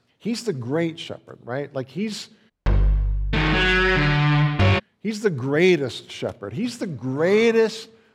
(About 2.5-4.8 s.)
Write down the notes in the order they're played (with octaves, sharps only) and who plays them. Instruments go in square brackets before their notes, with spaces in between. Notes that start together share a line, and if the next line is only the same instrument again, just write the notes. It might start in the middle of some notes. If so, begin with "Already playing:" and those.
[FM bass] G1
[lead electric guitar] D#3 A3
F#3
D3
[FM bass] G2 [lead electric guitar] F4 C#5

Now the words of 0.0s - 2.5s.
he's the great shepherd, right? Like he's,